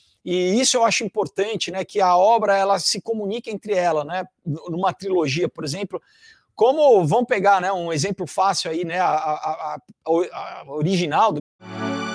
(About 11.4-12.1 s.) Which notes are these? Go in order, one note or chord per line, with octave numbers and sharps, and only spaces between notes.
A2 F#3 A3 C#4 D6 F#6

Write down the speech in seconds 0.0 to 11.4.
e isso eu acho importante, né? Que a obra ela se comunica entre ela, né? Numa trilogia, por exemplo, como vamos pegar né, um exemplo fácil aí, né, a, a, a, a original do